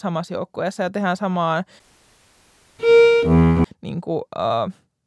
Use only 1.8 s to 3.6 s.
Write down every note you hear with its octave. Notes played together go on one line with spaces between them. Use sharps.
A#4
E2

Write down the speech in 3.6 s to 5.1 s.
niinku, äh,